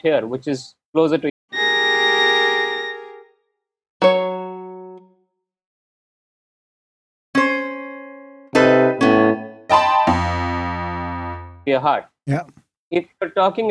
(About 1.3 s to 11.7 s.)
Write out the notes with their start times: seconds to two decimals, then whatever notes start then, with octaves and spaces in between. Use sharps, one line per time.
1.55 G4 G#4 A#4 A#6
4.02 F#3 C#5
7.35 C#4 C5
8.55 C3 D#4 A4 B4
9.01 A2 B3 C#4
9.69 D#5 G5 A5 B5 C6
10.07 F2